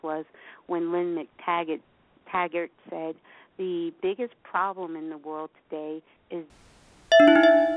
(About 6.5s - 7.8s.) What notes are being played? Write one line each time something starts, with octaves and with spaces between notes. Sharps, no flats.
E5
D4
E4
D#4
E5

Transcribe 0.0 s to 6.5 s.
was when Lynne McTaggart Taggart said the biggest problem in the world today is